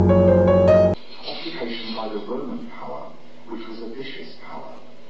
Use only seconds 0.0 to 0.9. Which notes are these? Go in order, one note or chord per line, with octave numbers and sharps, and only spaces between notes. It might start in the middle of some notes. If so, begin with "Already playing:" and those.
Already playing: F#1 F#2 F3
C#5
C5
C#5
D#5